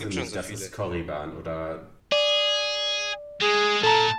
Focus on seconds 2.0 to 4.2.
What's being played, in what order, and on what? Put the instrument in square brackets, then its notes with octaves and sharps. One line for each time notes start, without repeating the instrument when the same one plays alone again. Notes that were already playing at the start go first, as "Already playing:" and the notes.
[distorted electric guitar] G#4 [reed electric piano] D5
[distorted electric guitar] G#3 [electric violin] G#4
[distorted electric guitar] A#2 [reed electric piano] A4 A#5 [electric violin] A5